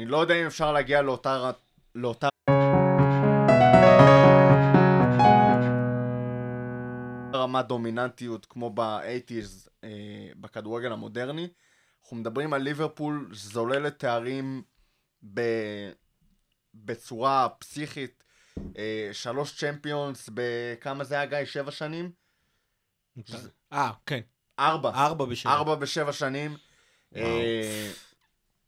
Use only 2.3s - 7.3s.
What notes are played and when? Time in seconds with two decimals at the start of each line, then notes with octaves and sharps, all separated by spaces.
2.48 C#3 C#5
2.73 F#3
2.98 C#3
3.23 G#3
3.48 B2 E5
3.61 F#5
3.73 F#3 E5
3.83 C#5
3.87 D#5
3.99 C#3 D#5
4.07 C#5
4.17 D#5
4.24 F#3
4.50 C#3
4.74 F#3
5.00 B2
5.19 G#5
5.24 G#3 F#5
5.49 B2